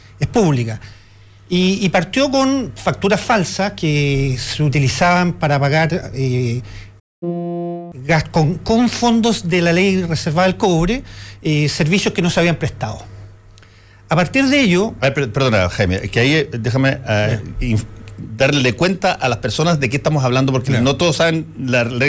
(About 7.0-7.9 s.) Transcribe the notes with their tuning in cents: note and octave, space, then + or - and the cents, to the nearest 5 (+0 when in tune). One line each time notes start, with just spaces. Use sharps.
F3 -25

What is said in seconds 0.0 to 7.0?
es pública. Y, partió con facturas falsas que se utilizaban para pagar eh,